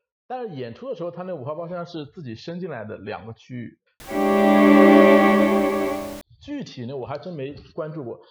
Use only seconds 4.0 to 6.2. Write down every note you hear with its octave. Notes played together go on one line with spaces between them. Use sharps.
G#3 D4 E4 G4 C#5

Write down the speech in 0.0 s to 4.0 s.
但是演出的时候，他那五号包厢是自己伸进来的两个区域，